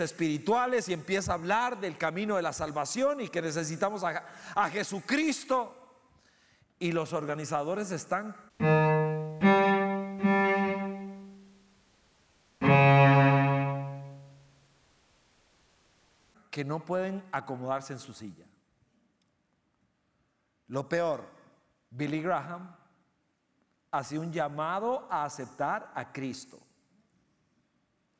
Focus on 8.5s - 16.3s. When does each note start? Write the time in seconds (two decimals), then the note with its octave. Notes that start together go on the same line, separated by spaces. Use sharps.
8.61 D#3
9.42 G3
10.21 G3
12.63 C#3